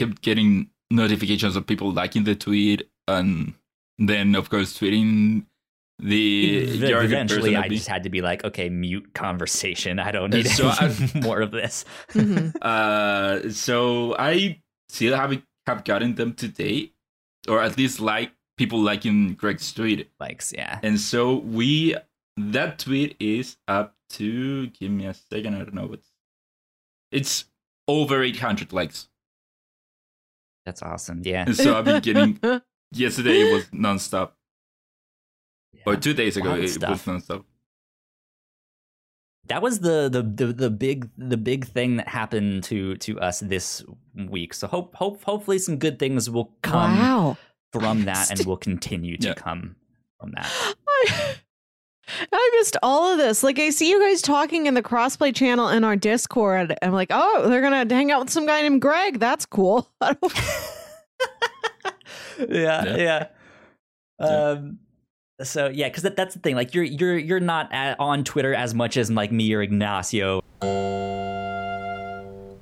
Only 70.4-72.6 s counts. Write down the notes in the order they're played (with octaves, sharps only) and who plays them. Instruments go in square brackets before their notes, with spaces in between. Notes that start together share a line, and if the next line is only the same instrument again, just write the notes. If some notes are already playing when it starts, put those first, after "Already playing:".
[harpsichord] G2 [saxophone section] F5